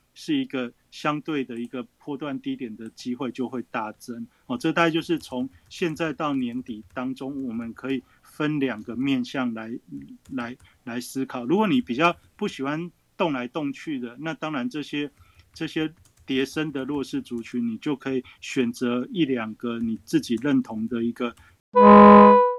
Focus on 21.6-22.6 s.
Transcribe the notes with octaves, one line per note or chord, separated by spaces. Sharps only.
G#3 B4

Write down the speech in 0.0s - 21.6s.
是一个相对的一个波段低点的机会就会大增哦。这大概就是从现在到年底当中，我们可以分两个面向来来来思考。如果你比较不喜欢动来动去的，那当然这些这些叠升的弱势族群，你就可以选择一两个你自己认同的一个